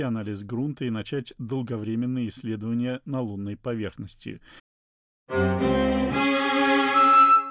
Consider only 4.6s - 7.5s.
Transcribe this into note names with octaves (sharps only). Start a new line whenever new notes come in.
F#2 C3
C#2 C4
C#4 G#4 G#5
E6